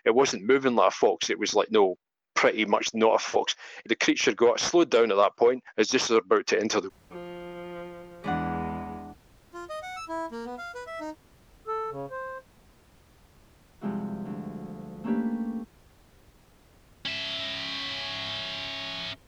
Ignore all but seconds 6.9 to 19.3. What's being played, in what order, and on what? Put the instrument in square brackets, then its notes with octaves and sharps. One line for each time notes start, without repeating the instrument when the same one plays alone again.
[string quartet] F3
[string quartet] E2 G#3 [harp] E3 D4 F#5
[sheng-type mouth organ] F4
D#5
F#5
E6
E4
A#3
B3
F5
B4
E5
D#4
[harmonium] A4
C#3
C5
[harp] G2 C3 F3 G#3 E4 F#4
D2
A3 A#3 C#4 D4 G4 B4
[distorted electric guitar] C#4 E5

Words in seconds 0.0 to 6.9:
it wasn't moving like a fox. It was like no, pretty much not a fox. The creature got slowed down at that point as this was about to enter the